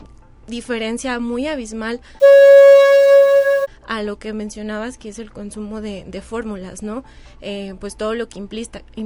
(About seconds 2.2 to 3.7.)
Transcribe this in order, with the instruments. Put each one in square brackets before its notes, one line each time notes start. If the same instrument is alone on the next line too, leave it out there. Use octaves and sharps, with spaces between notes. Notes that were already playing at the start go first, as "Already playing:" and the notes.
[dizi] C#5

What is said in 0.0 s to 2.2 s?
diferencia muy abismal